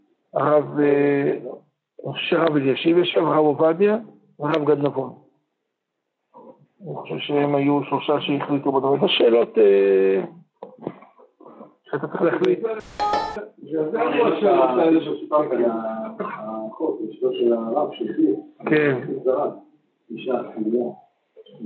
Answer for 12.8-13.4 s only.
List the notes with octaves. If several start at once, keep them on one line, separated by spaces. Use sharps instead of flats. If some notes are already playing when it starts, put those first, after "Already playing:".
G#4
A4